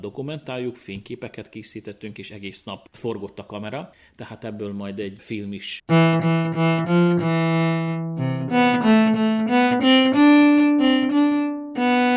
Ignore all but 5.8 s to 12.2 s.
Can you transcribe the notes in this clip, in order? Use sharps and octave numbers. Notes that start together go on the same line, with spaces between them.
E3
E3
E3
F3
E3
C3
B3
A3
A3
B3
C4
D4
C4
D4
B3